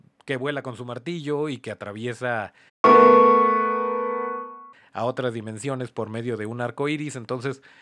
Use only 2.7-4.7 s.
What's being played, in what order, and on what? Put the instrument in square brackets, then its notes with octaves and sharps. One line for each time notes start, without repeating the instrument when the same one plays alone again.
[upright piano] A3 B3 A#4 [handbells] C#6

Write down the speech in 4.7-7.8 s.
a otras dimensiones por medio de un arco iris. Entonces,